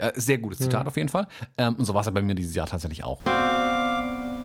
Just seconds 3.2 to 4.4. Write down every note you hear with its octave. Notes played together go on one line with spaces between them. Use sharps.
B3 C4 F#4 D5 F5 D6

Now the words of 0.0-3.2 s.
Äh, sehr gutes Zitat mhm. auf jeden Fall. Ähm, und so war es ja bei mir dieses Jahr tatsächlich auch.